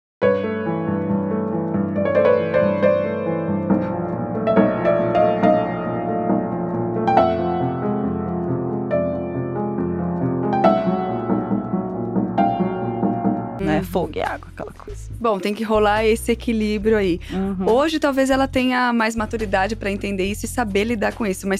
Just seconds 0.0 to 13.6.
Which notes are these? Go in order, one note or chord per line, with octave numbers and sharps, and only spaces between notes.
G2 B4 C#5
A3
E3
G2
G2
A3
E3
G2
G2 D5
C#5
C5 D5
A3
B4 C#5
E3
C5 D5
G2
G2 C5 D5
A3
E3
G2
B1
F3
A#2
A3
E5
B1 C#5 D#5
F3
D5 E5
A#2
D#5 F5
A3
B1 D#5 F5
F3
A#2
A3
B1
F3
A#2
A3
G5
F2 E5 F#5
F3
C3
G#3
F2
F3
C3
G#3
F2 D5 E5
F3
C3
G#3
F2
F3
C3
G#3
G5
B1 E5 F#5
F#3
A#2
B1
B1
F#3
A#2
B1
B1 F5 G5
F#3
A#2
B1
B1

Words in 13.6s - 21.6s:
uhum. né? Fogo e água, aquela coisa. Bom, tem que rolar esse equilíbrio aí. Uhum. Hoje, talvez ela tenha mais maturidade para entender isso e saber lidar com isso, mas